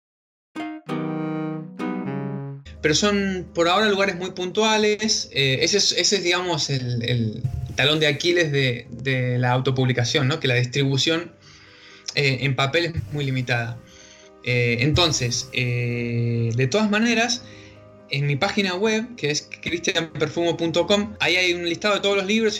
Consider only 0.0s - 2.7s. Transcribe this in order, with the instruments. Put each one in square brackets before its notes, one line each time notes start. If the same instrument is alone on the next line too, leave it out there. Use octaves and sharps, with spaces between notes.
[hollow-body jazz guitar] D#4 F5
[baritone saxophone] D#3 [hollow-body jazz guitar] F#3 B3 G4
[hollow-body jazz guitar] F#3 G3 D#4 [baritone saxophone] B3
[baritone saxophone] C#3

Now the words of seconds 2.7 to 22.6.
pero son por ahora lugares muy puntuales. Eh, ese, es, digamos, el, talón de Aquiles de, la autopublicación, ¿no? que la distribución eh, en papel es muy limitada. Entonces, de todas maneras, en mi página web, que es cristianperfumo.com, ahí hay un listado de todos los libros